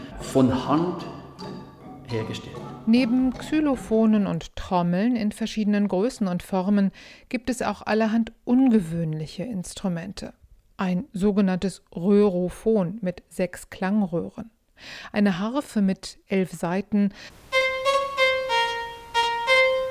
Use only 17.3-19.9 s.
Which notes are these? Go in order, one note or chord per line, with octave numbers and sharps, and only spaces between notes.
C5
C#5
C5
A#4
A#4
C5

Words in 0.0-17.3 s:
von Hand hergestellt. Neben Xylophonen und Trommeln in verschiedenen Größen und Formen gibt es auch allerhand ungewöhnliche Instrumente. Ein sogenanntes Röhrophon mit sechs Klangröhren, eine Harfe mit elf Saiten